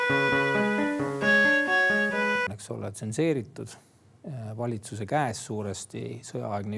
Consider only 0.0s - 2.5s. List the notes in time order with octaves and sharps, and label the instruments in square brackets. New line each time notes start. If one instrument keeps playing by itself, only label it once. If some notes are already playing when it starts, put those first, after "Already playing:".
Already playing: [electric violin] B4
[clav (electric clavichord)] C#3
C#3
G#3
D4
C#3
[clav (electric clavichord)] G#3 [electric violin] C#5
[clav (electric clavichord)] D4
[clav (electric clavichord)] F#4 [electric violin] C#5
[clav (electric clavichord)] G#3
[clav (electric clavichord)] G#3 [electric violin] B4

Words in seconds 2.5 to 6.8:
on, eks ole, tsenseeritud valitsuse käes suuresti, sõjaaegne